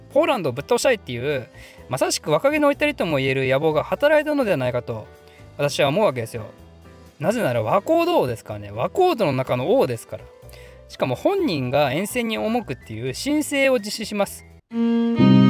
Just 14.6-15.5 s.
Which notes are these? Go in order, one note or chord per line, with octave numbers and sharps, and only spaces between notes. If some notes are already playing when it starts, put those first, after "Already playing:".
A#3
C3 G3 C4 D#4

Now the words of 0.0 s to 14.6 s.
ポーランドをぶっ倒したいっていうまさしく若気の至りともいえる野望が働いたのではないかと私は思うわけですよ。なぜなら和光堂ですからね和光堂の中の王ですから。しかも本人が沿線に赴くっていう申請を実施します。